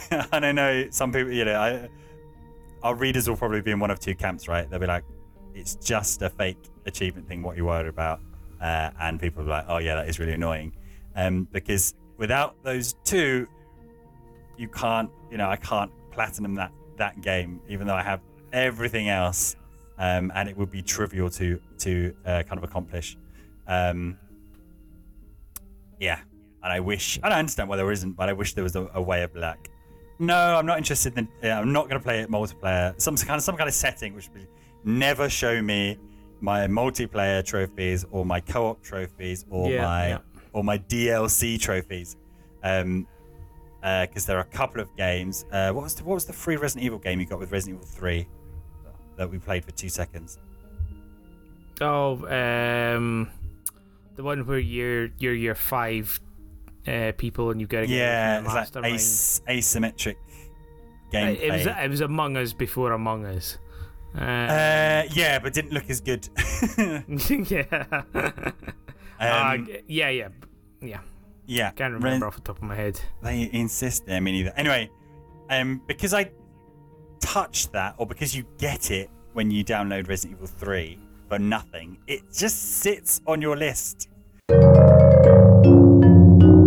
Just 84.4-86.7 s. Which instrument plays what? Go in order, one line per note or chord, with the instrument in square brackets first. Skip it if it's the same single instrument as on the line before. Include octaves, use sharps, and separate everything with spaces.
[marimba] F2 C3 D#3 F#3 A#4 C#5
A#4 C#5
C5 D#5
D#5
C#5
C5
G#2 F#3 A#4 C#5
C#4 F4
F#2 F3
D#4 F#4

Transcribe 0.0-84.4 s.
i know some people you know I, our readers will probably be in one of two camps right? They'll be like it's just a fake achievement thing what you're worried about. Uh, and people are like oh yeah that is really annoying. Um because without those two you can't you know i can't platinum that that game even though i have everything else um, and it would be trivial to to uh, kind of accomplish. Um, yeah, and I wish and I understand why there isn't, but I wish there was a, a way of like, no, I'm not interested in. Yeah, I'm not going to play it multiplayer. Some kind of some kind of setting which would never show me my multiplayer trophies or my co-op trophies or Yeah, my yeah. or my DLC trophies. Um, because there are a couple of games. Uh, what was the, what was the free Resident Evil game you got with Resident Evil Three that we played for two seconds? Oh, um, the one where you're you're you're five uh, people and you've got to get Yeah, it's like as- asymmetric Uh, gameplay. It was it was Among Us before Among Us. Uh, uh, yeah, but didn't look as good. yeah. Uh, um, g- yeah, yeah, yeah. yeah, Can't remember off the top of my head. they insist. I mean, either. Anyway, um, because I touched that, or because you get it when you download Resident Evil Three for nothing, it just sits on your list.